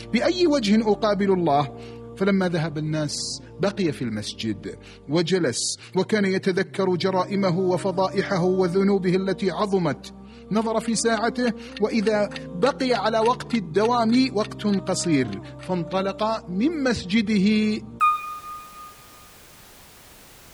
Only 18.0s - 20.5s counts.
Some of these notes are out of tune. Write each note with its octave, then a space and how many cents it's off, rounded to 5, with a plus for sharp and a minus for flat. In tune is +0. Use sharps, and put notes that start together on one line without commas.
D#6 -25